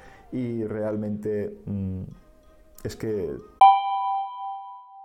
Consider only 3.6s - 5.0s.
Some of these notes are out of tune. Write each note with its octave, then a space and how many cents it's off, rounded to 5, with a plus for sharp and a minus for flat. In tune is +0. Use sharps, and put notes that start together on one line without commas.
G5 +0 B5 +0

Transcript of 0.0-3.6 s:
y realmente mm, es que